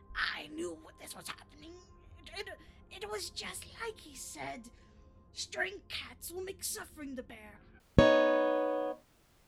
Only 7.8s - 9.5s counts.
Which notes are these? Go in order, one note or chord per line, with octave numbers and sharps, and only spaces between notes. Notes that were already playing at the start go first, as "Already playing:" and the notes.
B3 D#4 C#5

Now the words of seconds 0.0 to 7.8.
I knew what this was happening. It, it, it was just like he said. String cats will make suffering the bear.